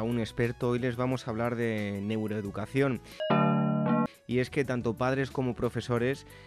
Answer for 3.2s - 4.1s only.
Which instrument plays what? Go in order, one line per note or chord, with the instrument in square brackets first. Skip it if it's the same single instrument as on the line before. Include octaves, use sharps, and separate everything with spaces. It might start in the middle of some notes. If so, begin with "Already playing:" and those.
Already playing: [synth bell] D#5
D3 F#3 A3 D4
F#3 A#3 D4